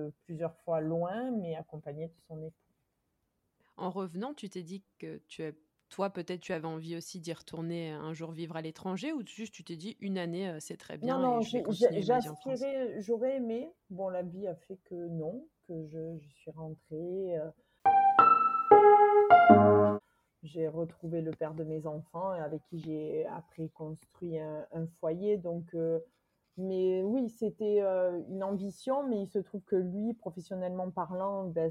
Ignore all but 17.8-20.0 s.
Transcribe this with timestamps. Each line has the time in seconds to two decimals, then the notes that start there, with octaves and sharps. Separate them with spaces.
17.86 G5
18.19 E6
18.71 G#4
19.30 F5
19.49 G#2